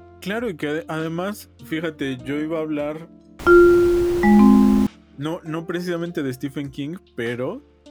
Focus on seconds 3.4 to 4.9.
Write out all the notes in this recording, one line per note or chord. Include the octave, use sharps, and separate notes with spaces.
F4
G#3
C4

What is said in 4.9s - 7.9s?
no, no precisamente de Stephen King, pero